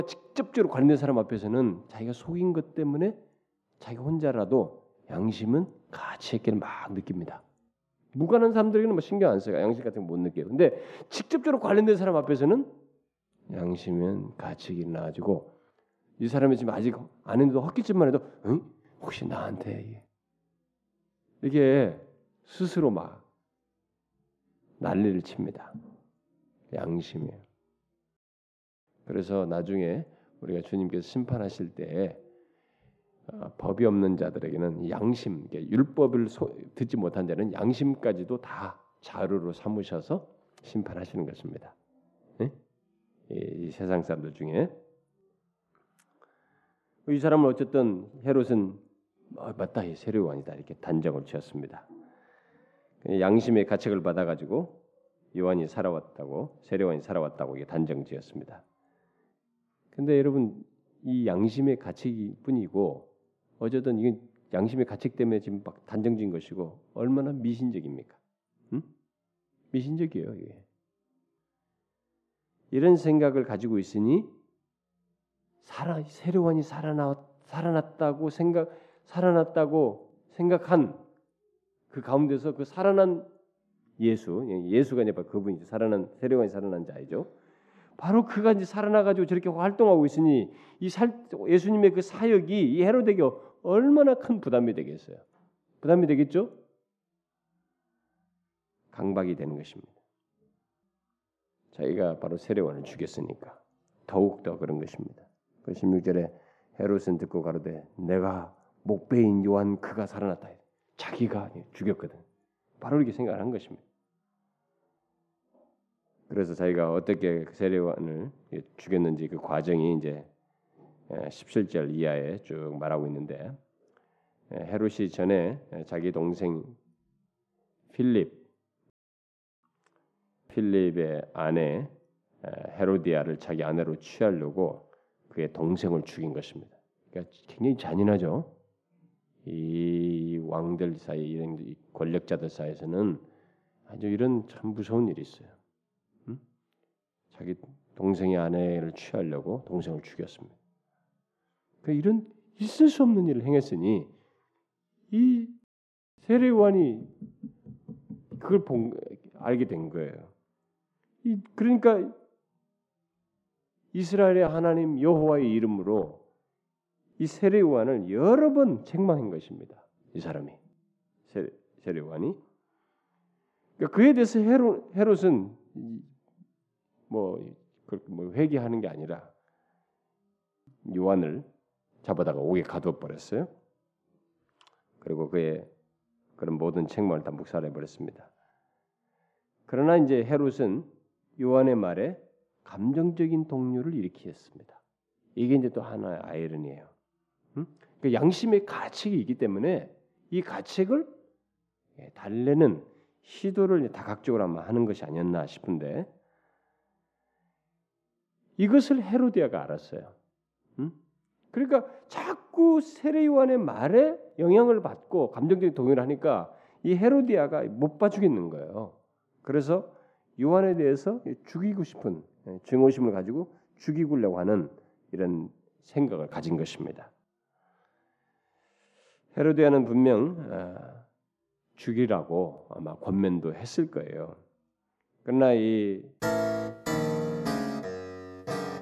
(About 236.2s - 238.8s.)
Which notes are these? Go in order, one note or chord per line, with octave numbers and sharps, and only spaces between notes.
A1 E3 C#4 A#4 A5
A#1 D#3 C#4 A5 B5 D6
D2 C#3 G#3 G4 G#4
F#2
C#2 F#2 D3 G4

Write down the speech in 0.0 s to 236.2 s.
직접적으로 관련된 사람 앞에서는 자기가 속인 것 때문에 자기 혼자라도 양심은 가치 있게 막 느낍니다. 무관한 사람들에게는 뭐 신경 안 써요. 양심 같은 거못 느껴요. 근데 직접적으로 관련된 사람 앞에서는 양심은 가치 있게 나가지고 이 사람이 지금 아직 안 했는데도 헛기침만 해도 응? 혹시 나한테 이게 스스로 막 난리를 칩니다. 양심이에요. 그래서 나중에 우리가 주님께서 심판하실 때 어, 법이 없는 자들에게는 양심, 율법을 소, 듣지 못한 자는 양심까지도 다 자루로 삼으셔서 심판하시는 것입니다. 네? 이, 이 세상 사람들 중에 이 사람은 어쨌든 헤롯은 어, 맞다 이 세례요한이다 이렇게 단정을 지었습니다. 양심의 가책을 받아가지고 요한이 살아왔다고 세례요한이 살아왔다고 이게 단정 지었습니다. 근데 여러분 이 양심의 가책이 뿐이고 어쨌든 이게 양심의 가책 때문에 지금 막 단정진 것이고 얼마나 미신적입니까? 응? 미신적이에요 이게. 이런 생각을 가지고 있으니 살아 세례원이 살아나 살아났다고 생각 살아났다고 생각한 그 가운데서 그 살아난 예수, 예수가 이제 그분이 살아난 세례관이 살아난 자이죠. 바로 그가 이제 살아나가지고 저렇게 활동하고 있으니 이 살, 예수님의 그 사역이 이 헤로데게 얼마나 큰 부담이 되겠어요. 부담이 되겠죠? 강박이 되는 것입니다. 자기가 바로 세례원을 죽였으니까 더욱 더 그런 것입니다. 그 16절에 헤롯은 듣고 가로되 내가 목배인 요한 그가 살아났다. 자기가 죽였거든. 바로 이렇게 생각을 한 것입니다. 그래서 자기가 어떻게 그 세례관을 죽였는지 그 과정이 이제 17절 이하에 쭉 말하고 있는데 헤롯이 전에 자기 동생 필립 필립의 아내 헤로디아를 자기 아내로 취하려고 그의 동생을 죽인 것입니다. 그러니까 굉장히 잔인하죠. 이 왕들 사이 이런 권력자들 사이에서는 아주 이런 참 무서운 일이 있어요. 음? 자기 동생의 아내를 취하려고 동생을 죽였습니다. 그 이런 있을 수 없는 일을 행했으니 이 세례관이 그걸 본, 알게 된 거예요. 이, 그러니까 이스라엘의 하나님 여호와의 이름으로 이 세례요한을 여러 번 책망한 것입니다. 이 사람이 세례, 세례요한이 그러니까 그에 대해서 헤롯, 헤롯은 뭐, 뭐 회개하는 게 아니라 요한을 잡아다가 옥에 가두어 버렸어요. 그리고 그의 그런 모든 책망을 다 묵살해 버렸습니다. 그러나 이제 헤롯은 요한의 말에 감정적인 동료를 일으키었습니다. 이게 이제 또 하나의 아이러니예요. 음? 그 양심의 가책이 있기 때문에 이 가책을 예, 달래는 시도를 다각적으로 아마 하는 것이 아니었나 싶은데 이것을 헤로디아가 알았어요. 음? 그러니까 자꾸 세례 요한의 말에 영향을 받고 감정적인 동요를 하니까 이 헤로디아가 못 봐주겠는 거예요. 그래서 요한에 대해서 죽이고 싶은 예, 증오심을 가지고 죽이려고 하는 이런 생각을 가진 것입니다. 헤로디아는 분명 아, 죽이라고 아마 권면도 했을 거예요. 그러나 이